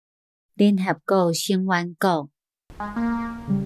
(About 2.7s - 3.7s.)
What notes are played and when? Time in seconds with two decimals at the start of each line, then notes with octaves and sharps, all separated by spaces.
2.80 G#3
2.96 A#3
3.47 C#3 G3